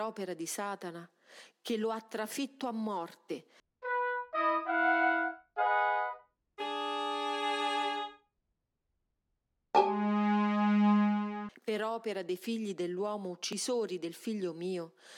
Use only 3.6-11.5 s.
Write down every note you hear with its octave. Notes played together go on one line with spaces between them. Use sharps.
B4
E4 D#5
E4 F5 F#5
G#4 B4 D#5 F#5
D4 G#4
G#3 G4 G#5 A5